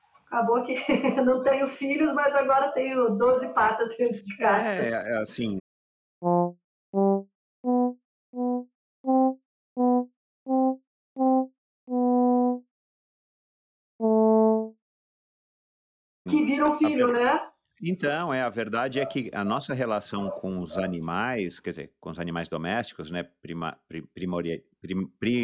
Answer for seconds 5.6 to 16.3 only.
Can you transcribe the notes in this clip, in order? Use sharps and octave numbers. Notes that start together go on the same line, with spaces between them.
F3
G3
B3
B3
C4
B3
C4
C4
B3
A3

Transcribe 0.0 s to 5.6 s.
acabou que não tenho filhos, mas agora tenho 12 patas dentro de casa, É, é, assim.